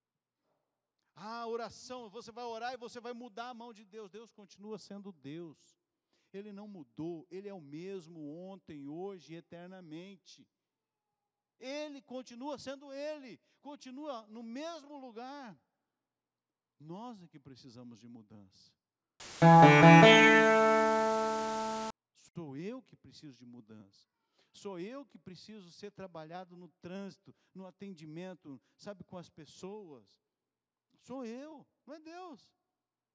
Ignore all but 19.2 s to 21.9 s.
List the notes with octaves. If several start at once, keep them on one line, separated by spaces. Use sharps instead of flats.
E3
D3
E3
A3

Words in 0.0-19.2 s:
Ah, a oração, você vai orar e você vai mudar a mão de Deus. Deus continua sendo Deus. Ele não mudou, ele é o mesmo ontem, hoje e eternamente. Ele continua sendo Ele, continua no mesmo lugar. Nós é que precisamos de mudança.